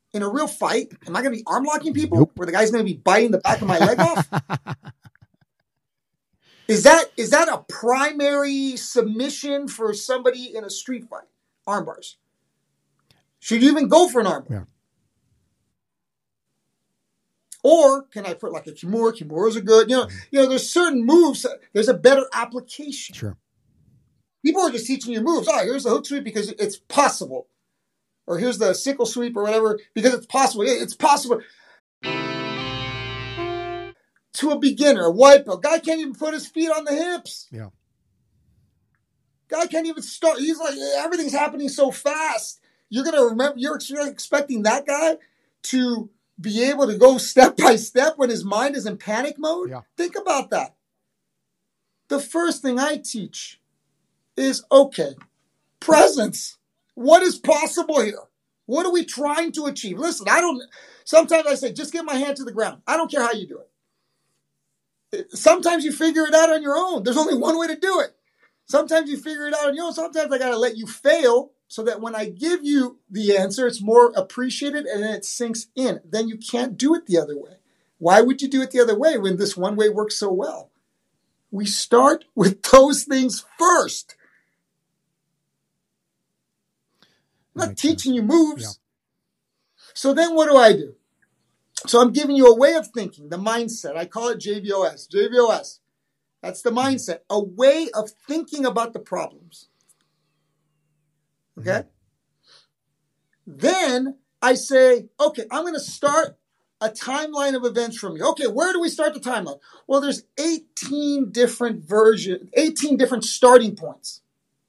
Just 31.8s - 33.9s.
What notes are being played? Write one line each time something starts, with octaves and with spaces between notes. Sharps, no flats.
C3 D#3 A3 E4
A#1 G4 C6
F4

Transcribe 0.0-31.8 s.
In a real fight, am I going to be arm locking people Nope. where the guy's going to be biting the back of my leg off? Is that is that a primary submission for somebody in a street fight? Arm bars. Should you even go for an arm bar? Yeah. Or can I put like a kimura? Kimuras are good. You know, mm-hmm. you know, there's certain moves. There's a better application. Sure. People are just teaching you moves. Oh, here's the hook sweep because it's possible, or here's the sickle sweep or whatever because it's possible. It's possible